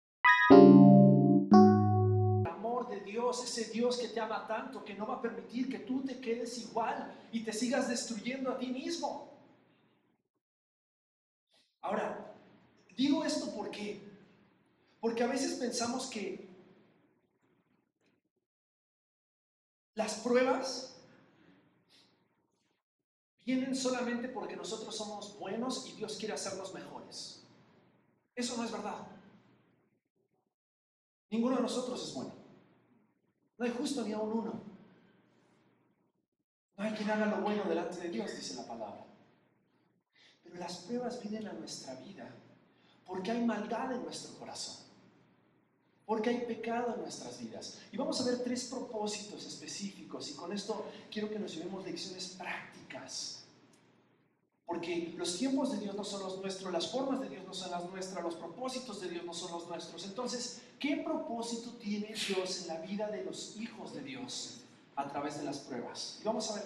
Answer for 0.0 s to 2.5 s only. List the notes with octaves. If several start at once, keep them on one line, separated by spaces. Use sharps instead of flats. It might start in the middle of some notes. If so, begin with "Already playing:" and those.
B5 D#6 G#6 A#6
C#3 G3 D4 F4
G#2 F#4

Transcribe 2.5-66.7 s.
amor de Dios, ese Dios que te ama tanto, que no va a permitir que tú te quedes igual y te sigas destruyendo a ti mismo. Ahora, digo esto porque, porque a veces pensamos que las pruebas vienen solamente porque nosotros somos buenos y Dios quiere hacernos mejores. Eso no es verdad. Ninguno de nosotros es bueno. No hay justo ni a un uno. No hay quien haga lo bueno delante de Dios, dice la palabra. Pero las pruebas vienen a nuestra vida porque hay maldad en nuestro corazón porque hay pecado en nuestras vidas. Y vamos a ver tres propósitos específicos y con esto quiero que nos llevemos lecciones prácticas. Porque los tiempos de Dios no son los nuestros, las formas de Dios no son las nuestras, los propósitos de Dios no son los nuestros. Entonces, ¿qué propósito tiene Dios en la vida de los hijos de Dios a través de las pruebas? Y vamos a ver